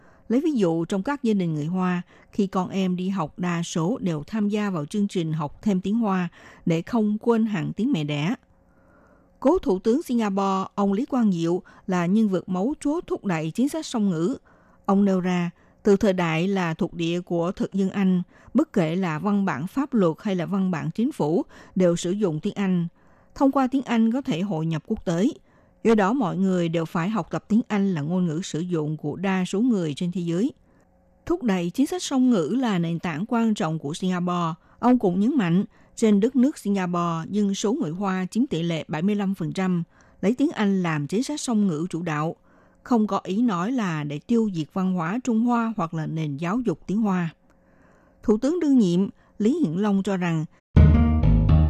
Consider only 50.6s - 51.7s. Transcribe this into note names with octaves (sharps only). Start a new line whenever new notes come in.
D#2 D3 G#3
D#2 A#3
G#1
D#2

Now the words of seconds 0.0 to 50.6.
Lấy ví dụ trong các gia đình người Hoa, khi con em đi học đa số đều tham gia vào chương trình học thêm tiếng Hoa để không quên hẳn tiếng mẹ đẻ. Cố Thủ tướng Singapore, ông Lý Quang Diệu là nhân vật mấu chốt thúc đẩy chính sách song ngữ. Ông nêu ra, từ thời đại là thuộc địa của thực dân Anh, bất kể là văn bản pháp luật hay là văn bản chính phủ đều sử dụng tiếng Anh. Thông qua tiếng Anh có thể hội nhập quốc tế– Do đó mọi người đều phải học tập tiếng Anh là ngôn ngữ sử dụng của đa số người trên thế giới. Thúc đẩy chính sách song ngữ là nền tảng quan trọng của Singapore. Ông cũng nhấn mạnh, trên đất nước Singapore, dân số người Hoa chiếm tỷ lệ 75%, lấy tiếng Anh làm chính sách song ngữ chủ đạo. Không có ý nói là để tiêu diệt văn hóa Trung Hoa hoặc là nền giáo dục tiếng Hoa. Thủ tướng đương nhiệm Lý Hiển Long cho rằng